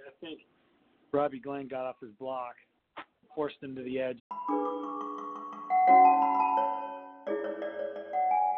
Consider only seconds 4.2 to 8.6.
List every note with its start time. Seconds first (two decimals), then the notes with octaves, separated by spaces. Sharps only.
4.31 B5
4.48 D4 G#4 B4 D6
4.65 D6
4.83 C#6
5.01 C#6
5.18 C#6
5.36 C#6
5.53 C#6
5.70 F#5
5.87 C#4 F#4 C#5 F#5
6.05 A5
6.22 B5
6.35 B5
6.40 A5
6.57 C#5
7.27 E4 G#4 C#5 D5
7.44 C#5
7.62 D5
7.79 C#5
7.96 D5
8.13 F#5
8.31 G#5